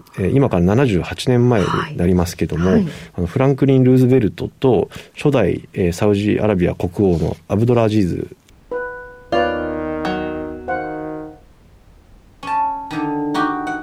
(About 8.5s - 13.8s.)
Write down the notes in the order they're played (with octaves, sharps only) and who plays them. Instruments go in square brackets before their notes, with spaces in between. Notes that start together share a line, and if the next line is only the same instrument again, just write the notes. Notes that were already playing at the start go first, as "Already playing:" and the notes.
[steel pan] B4
[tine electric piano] D#2 B3 [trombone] D#3 [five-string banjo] F4 [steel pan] B4 C#5 D5
[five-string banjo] F#3
[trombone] D#3 [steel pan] C5 F5 F#5
[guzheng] C#4 A5
D3 D#3
D#4 F#4 G4
F#5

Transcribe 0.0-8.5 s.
えー、今から78年前になりますけども、はい、あのフランクリン・ルーズベルトと初代、えー、サウジアラビア国王のアブドラ・アジーズ